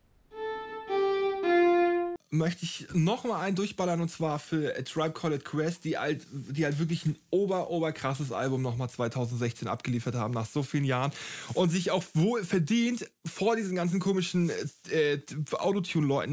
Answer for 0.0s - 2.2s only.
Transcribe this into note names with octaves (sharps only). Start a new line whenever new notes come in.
A4
G4
F4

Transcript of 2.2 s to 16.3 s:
möchte ich noch mal einen durchballern und zwar für A Tribe Called Quest, die halt, die halt wirklich ein ober, ober krasses Album noch mal 2016 abgeliefert haben nach so vielen Jahren und sich auch wohl verdient vor diesen ganzen komischen äh, Autotune-Leuten